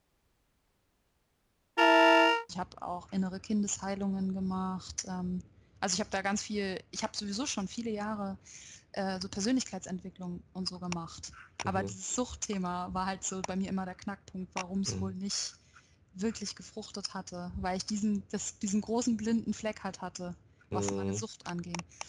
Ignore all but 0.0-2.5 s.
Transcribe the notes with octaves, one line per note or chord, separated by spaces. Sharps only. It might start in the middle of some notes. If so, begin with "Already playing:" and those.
E4 A#4 A5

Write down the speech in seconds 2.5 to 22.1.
Ich habe auch innere Kindesheilungen gemacht. Ähm, also ich habe da ganz viel, ich habe sowieso schon viele Jahre äh, so Persönlichkeitsentwicklung und so gemacht. Aber Mhm. dieses Suchtthema war halt so bei mir immer der Knackpunkt, warum es Mhm. wohl nicht wirklich gefruchtet hatte, weil ich diesen, das, diesen großen blinden Fleck halt hatte, was Mhm. meine Sucht anging.